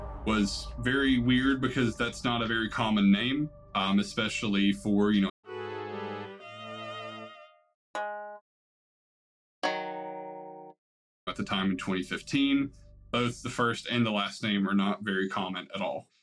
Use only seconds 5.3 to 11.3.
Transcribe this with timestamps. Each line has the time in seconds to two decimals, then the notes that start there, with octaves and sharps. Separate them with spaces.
5.46 G#2 F#4 G#4 A4 B4
5.91 G3 B4
6.41 A2 D#5 F5
7.95 G#3
9.63 D#3 F#3